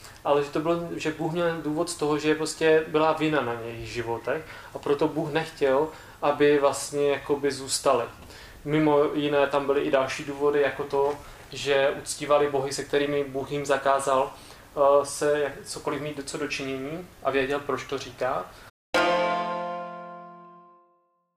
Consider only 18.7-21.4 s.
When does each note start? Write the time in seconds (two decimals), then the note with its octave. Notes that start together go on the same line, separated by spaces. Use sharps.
18.94 F3 A3 F4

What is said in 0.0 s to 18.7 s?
ale že to bylo, že Bůh měl důvod z toho, že prostě byla vina na jejich životech a proto Bůh nechtěl, aby vlastně jakoby zůstali. Mimo jiné tam byly i další důvody, jako to, že uctívali bohy, se kterými Bůh jim zakázal uh, se cokoliv mít co dočinění a věděl, proč to říká.